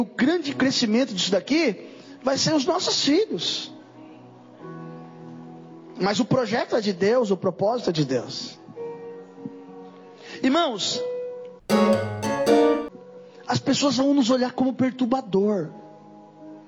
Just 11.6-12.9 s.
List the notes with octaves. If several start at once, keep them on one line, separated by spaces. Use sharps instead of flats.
F#3 G#3 A3 F#4 G#4 C#5
G#2
C#3 C#4 A5
A#3 B3 D4 D#4 A#4 D5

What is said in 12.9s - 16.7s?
as pessoas vão nos olhar como perturbador.